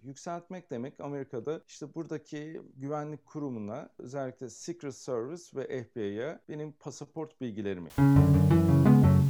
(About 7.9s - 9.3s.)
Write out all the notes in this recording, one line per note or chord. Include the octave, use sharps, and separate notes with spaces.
C#3
F#2 D3
F#2
F#2 E3
C#3
C#3 G#3 B3
F#2 F#3 A3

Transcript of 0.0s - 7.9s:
Yükseltmek demek Amerika'da işte buradaki güvenlik kurumuna özellikle Secret Service ve FBI'ye benim pasaport bilgilerimi